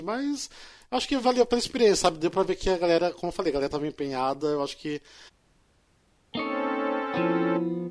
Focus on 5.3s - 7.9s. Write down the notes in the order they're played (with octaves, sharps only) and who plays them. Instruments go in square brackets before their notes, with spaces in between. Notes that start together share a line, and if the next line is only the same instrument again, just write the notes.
[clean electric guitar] A#3 D#4 C#5 [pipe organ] C4 C#4 A4
[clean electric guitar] F3 B3 [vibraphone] E4